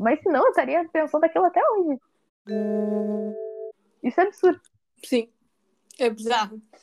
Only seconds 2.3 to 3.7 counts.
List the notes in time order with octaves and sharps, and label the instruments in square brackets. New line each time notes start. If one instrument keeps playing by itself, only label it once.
[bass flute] G#3 [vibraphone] G4 A4 E5